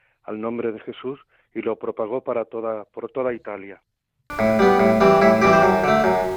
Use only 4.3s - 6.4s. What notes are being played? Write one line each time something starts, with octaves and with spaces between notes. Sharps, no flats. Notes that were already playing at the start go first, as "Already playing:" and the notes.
Already playing: D4
A2
G3 B3
A2
E3 G3 C4
A2 E4
E3 G3 C4 G4
C5
F#2
D3 A3
F#2